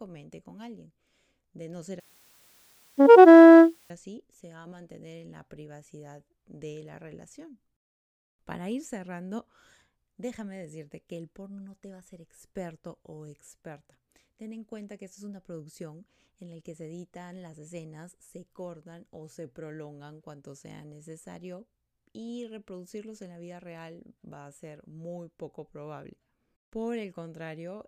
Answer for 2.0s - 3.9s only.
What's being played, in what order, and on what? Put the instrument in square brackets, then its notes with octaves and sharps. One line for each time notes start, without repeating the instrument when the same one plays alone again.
[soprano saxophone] C#4
A#4
F#4
E4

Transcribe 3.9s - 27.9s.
así, se va a mantener en la privacidad de la relación. Para ir cerrando, déjame decirte que el porno no te va a hacer experto o experta. Ten en cuenta que esta es una producción en la que se editan las escenas, se cortan o se prolongan cuanto sea necesario y reproducirlos en la vida real va a ser muy poco probable. Por el contrario,